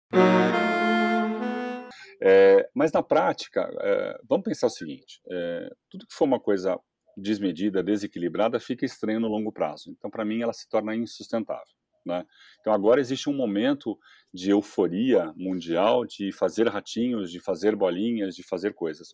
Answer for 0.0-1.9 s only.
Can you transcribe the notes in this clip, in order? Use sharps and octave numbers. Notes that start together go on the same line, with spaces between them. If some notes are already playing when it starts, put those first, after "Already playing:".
A#2 F#3 D#4
A3 F4
B3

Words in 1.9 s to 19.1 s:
É, mas na prática, é, vamos pensar o seguinte: é, tudo que for uma coisa desmedida, desequilibrada, fica estranho no longo prazo. Então, para mim, ela se torna insustentável. Né? Então agora existe um momento de euforia mundial de fazer ratinhos, de fazer bolinhas, de fazer coisas.